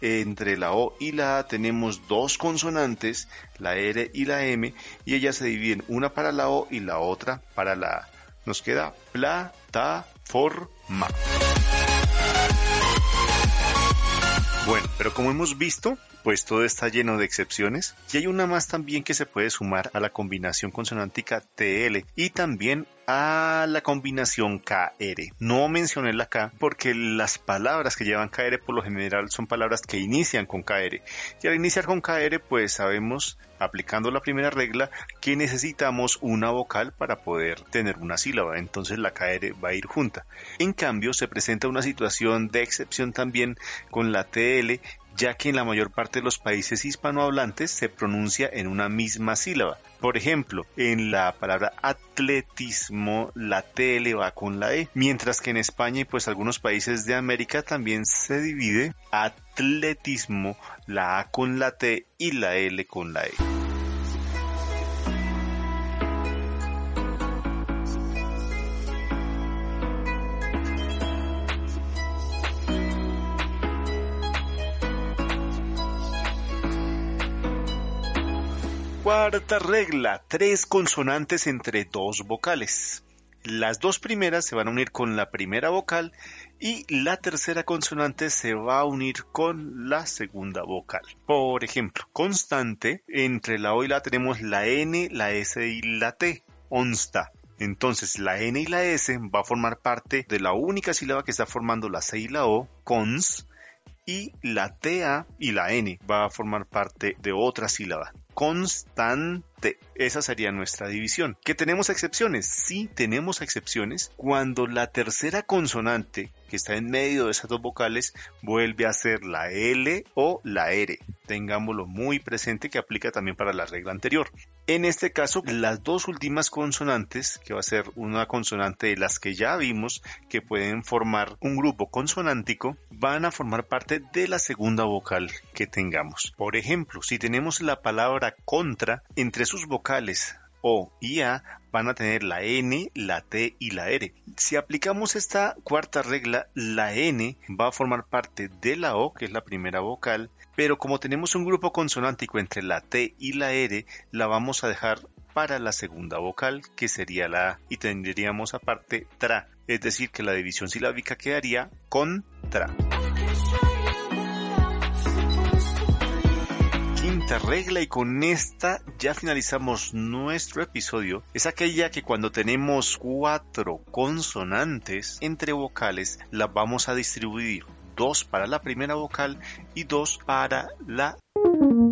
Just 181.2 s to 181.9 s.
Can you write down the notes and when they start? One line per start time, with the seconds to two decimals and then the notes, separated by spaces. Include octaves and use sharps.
181.36 G#4
181.45 F4
181.54 D#4
181.61 C#4
181.71 A#3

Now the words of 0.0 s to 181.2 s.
entre la O y la A tenemos dos consonantes, la R y la M, y ellas se dividen una para la O y la otra para la A. Nos queda pla, ta, for, ma. Bueno, pero como hemos visto, pues todo está lleno de excepciones y hay una más también que se puede sumar a la combinación consonántica TL y también a la combinación KR. No mencioné la K porque las palabras que llevan KR por lo general son palabras que inician con KR. Y al iniciar con KR pues sabemos, aplicando la primera regla, que necesitamos una vocal para poder tener una sílaba. Entonces la KR va a ir junta. En cambio se presenta una situación de excepción también con la TL ya que en la mayor parte de los países hispanohablantes se pronuncia en una misma sílaba. Por ejemplo, en la palabra atletismo la T va con la E, mientras que en España y pues algunos países de América también se divide atletismo la A con la T y la L con la E. Cuarta regla, tres consonantes entre dos vocales. Las dos primeras se van a unir con la primera vocal y la tercera consonante se va a unir con la segunda vocal. Por ejemplo, constante, entre la O y la tenemos la N, la S y la T. Onsta. Entonces la N y la S va a formar parte de la única sílaba que está formando la C y la O, cons, y la TA y la N va a formar parte de otra sílaba. Constante. Esa sería nuestra división. ¿Que tenemos excepciones? Sí, tenemos excepciones cuando la tercera consonante que está en medio de esas dos vocales vuelve a ser la L o la R. Tengámoslo muy presente que aplica también para la regla anterior. En este caso, las dos últimas consonantes, que va a ser una consonante de las que ya vimos que pueden formar un grupo consonántico, van a formar parte de la segunda vocal tengamos. Por ejemplo, si tenemos la palabra contra, entre sus vocales o y A van a tener la N, la T y la R. Si aplicamos esta cuarta regla, la N va a formar parte de la O, que es la primera vocal, pero como tenemos un grupo consonántico entre la T y la R, la vamos a dejar para la segunda vocal, que sería la A, y tendríamos aparte tra, es decir, que la división silábica quedaría contra. regla y con esta ya finalizamos nuestro episodio es aquella que cuando tenemos cuatro consonantes entre vocales las vamos a distribuir dos para la primera vocal y dos para la